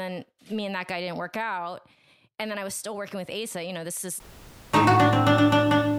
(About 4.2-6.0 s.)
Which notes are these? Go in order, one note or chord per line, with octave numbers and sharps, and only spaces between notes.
A2 A3 D#4
F#4
D4
C4
D4
D4
D4
D4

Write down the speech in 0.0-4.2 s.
then me and that guy didn't work out. And then I was still working with Asa. You know, this is